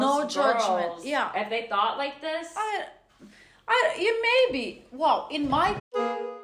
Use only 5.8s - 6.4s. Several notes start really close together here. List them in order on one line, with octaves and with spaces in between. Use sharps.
B4 G#4 A#3